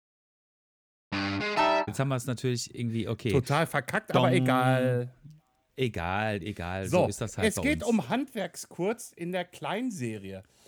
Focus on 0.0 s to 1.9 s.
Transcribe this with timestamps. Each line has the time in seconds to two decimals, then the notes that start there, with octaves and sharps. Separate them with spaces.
1.12 G2
1.41 G#3
1.57 G3 D#4 E5 A5